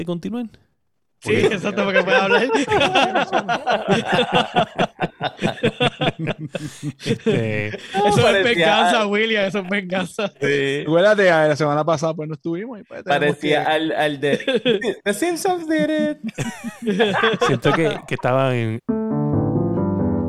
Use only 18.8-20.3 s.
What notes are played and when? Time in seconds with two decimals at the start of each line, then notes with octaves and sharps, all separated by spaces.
18.89 A3
19.11 D3
19.33 A1
19.55 F3
19.77 G2
19.99 E2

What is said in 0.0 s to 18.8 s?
continuar? Sí, exacto, porque puede hablar. este, eso es venganza, William, eso es venganza. Sí. Acuérdate, la semana pasada pues no estuvimos. Pues, Parecía al, al, de The Simpsons did it. Siento que, que estaba en,